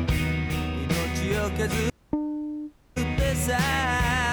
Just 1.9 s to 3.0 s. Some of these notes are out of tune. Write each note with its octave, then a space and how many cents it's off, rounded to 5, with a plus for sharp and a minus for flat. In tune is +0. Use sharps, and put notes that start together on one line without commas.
D4 +40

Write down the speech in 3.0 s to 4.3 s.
てさ